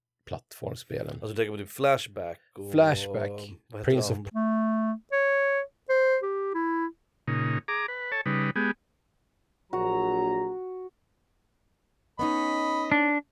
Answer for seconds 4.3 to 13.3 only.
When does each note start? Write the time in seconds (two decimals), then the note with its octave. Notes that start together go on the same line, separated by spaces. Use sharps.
4.34 A3
5.12 C#5
5.89 C5
6.23 G4
6.54 E4
7.28 A#2 C#3 D#4
7.68 G#4 A#5 D6
7.88 B4
8.12 A4 C#5 A5
8.26 C#3 G3 D#4 B4
8.56 G#3 B3 G4 G#4
9.73 A#1 F#3 F#4 A#5
12.19 B3 C#4 D#4 D#5 B5
12.92 D4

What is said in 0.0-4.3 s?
plattformsspelen. Alltså du tänker på typ Flashback och... Flashback, heter Prince of?